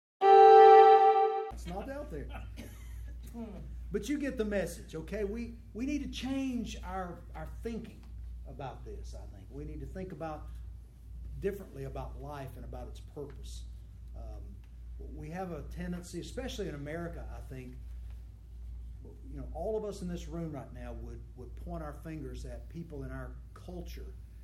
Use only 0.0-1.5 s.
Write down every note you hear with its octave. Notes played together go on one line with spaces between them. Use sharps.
G4 A4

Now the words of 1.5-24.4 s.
It's not out there. But you get the message, okay? We we need to change our our thinking about this. I think we need to think about differently about life and about its purpose. Um, we have a tendency, especially in America, I think. You know, all of us in this room right now would would point our fingers at people in our culture